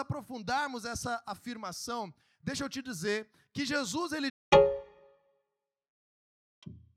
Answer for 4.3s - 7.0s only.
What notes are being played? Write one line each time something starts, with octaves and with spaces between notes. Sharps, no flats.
G#4 A#4 C#5 A5 A#5